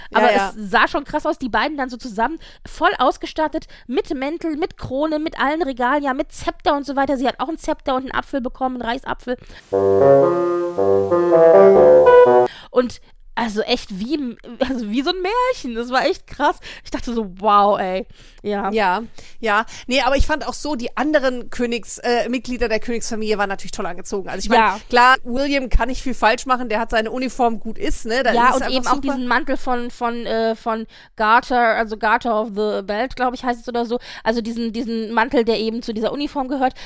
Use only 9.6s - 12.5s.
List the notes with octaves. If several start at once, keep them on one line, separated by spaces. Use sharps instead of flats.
G2
C#3
F3
G2
F3
E3
G3
D2
B4
B2